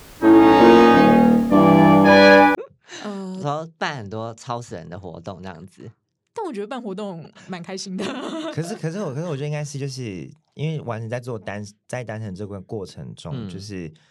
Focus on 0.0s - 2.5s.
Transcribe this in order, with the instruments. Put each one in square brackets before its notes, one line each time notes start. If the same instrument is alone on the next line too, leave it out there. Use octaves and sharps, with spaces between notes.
[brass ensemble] B1 C#4 D#4 [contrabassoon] A2
[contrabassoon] A#2
D#1
[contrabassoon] G2 [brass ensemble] E3 D5
[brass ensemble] B4 D5 G#5